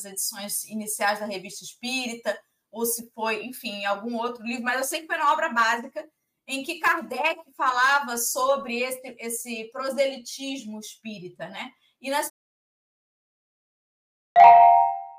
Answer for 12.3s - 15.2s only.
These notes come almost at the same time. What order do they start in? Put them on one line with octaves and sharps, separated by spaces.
F5 G5 A#5